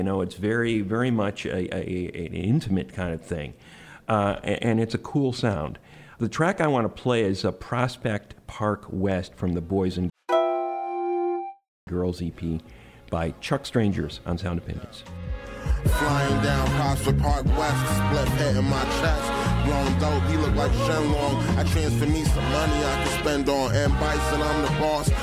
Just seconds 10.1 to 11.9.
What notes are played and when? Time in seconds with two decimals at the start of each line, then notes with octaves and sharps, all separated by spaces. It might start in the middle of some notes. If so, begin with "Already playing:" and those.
10.29 F4 B4 E5 G5